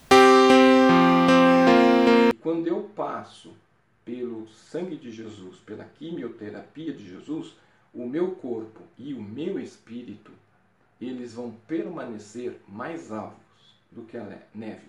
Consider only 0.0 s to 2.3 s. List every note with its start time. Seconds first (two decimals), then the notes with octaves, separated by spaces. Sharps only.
0.11 C4 G4
0.50 C4
0.89 F3
1.28 C4
1.67 A#3 F4
2.07 A#3